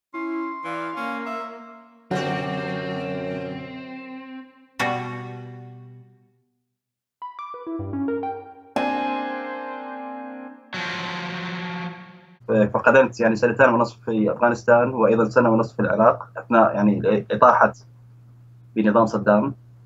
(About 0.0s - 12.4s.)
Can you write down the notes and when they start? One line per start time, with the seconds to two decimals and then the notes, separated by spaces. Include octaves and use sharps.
0.14 C#4 E4 C6
0.64 E3 D5 F5
0.96 A#3 C#4
1.26 E5
2.11 F#2 B2 D3 F#3 C4 F#4 F#5
4.79 B2 G3 F#4
7.22 B5
7.39 D6
7.54 B4
7.67 E4
7.79 G2
7.93 C#4
8.08 A#4
8.23 G5
8.76 A#3 C4 D4 C5 G#5
10.74 F3 F#3